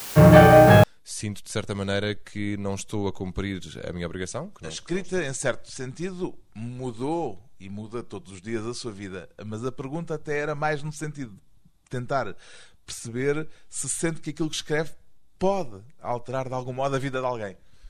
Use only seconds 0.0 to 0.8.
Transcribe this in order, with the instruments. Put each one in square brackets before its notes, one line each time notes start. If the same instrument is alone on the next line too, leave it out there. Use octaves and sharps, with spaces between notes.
[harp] B1 F2 D#3
G#4 A4 D5 D#5 F#5 G5
D#5
G#1 G3 G#3 B3 G#5 E7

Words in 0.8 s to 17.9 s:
sinto de certa maneira que não estou a cumprir a minha obrigação. A escrita, em certo sentido, mudou e muda todos os dias a sua vida. Mas a pergunta até era mais no sentido de tentar perceber se sente que aquilo que escreve pode alterar de algum modo a vida de alguém